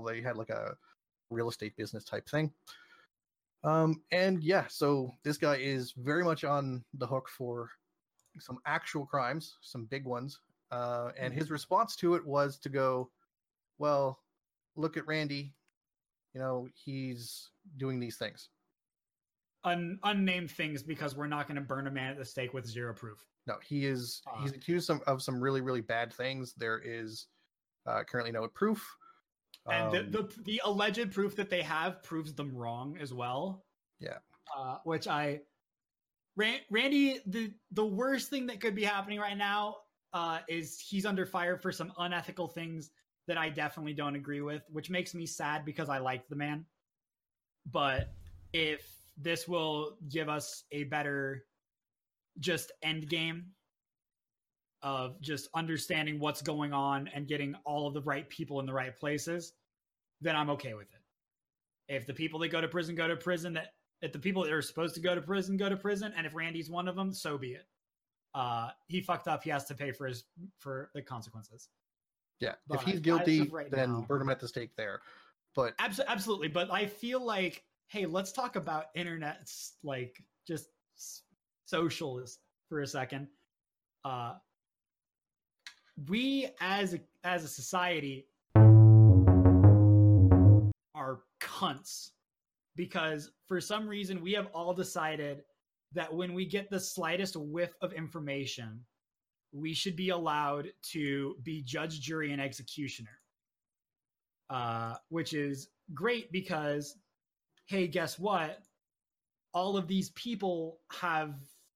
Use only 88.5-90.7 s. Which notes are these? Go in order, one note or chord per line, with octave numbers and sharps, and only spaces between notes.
A2
F#2
F#2
F#2
G#2
F#2
F#2
G#2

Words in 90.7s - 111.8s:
are cunts because for some reason we have all decided that when we get the slightest whiff of information, we should be allowed to be judge, jury, and executioner. Uh, which is great because hey, guess what? All of these people have,